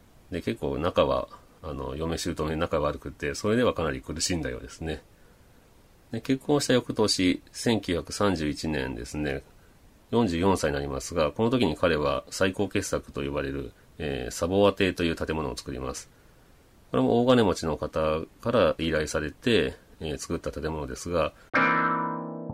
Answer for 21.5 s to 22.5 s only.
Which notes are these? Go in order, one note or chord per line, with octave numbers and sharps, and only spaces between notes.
E3 A#3 C4 D4 D#4